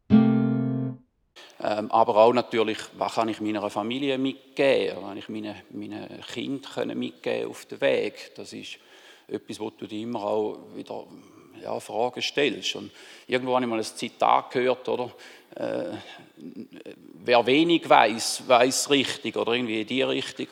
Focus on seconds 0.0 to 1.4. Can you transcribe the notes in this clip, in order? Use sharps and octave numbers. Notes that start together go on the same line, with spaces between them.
C3 A3 A#3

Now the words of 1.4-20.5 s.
Ähm, aber auch natürlich, was kann ich meiner Familie mitgeben? Was kann ich meinen, meinen Kindern mitgeben auf den Weg? Das ist etwas, wo du dir immer auch wieder ja, Fragen stellst. Und irgendwo habe ich mal ein Zitat gehört, oder? Äh, wer wenig weiß, weiß richtig oder irgendwie in die Richtung.